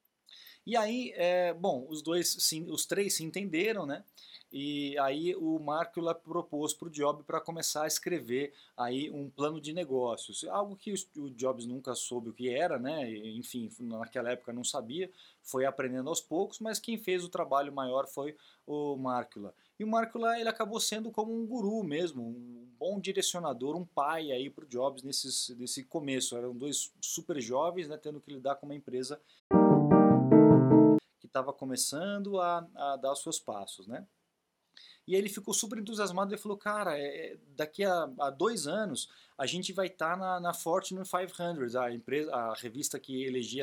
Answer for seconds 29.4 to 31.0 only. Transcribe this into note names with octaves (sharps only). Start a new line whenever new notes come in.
G3 A#3 D#4 G4
D3
G3 A#3 D#4 G4
C3
D#3 A3 D#4
C3
D#3 A3 D#4